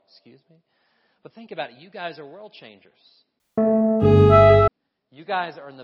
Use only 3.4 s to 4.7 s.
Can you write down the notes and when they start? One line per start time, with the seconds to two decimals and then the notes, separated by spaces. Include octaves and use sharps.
3.58 A3
4.02 G1 G2 G#4
4.31 E5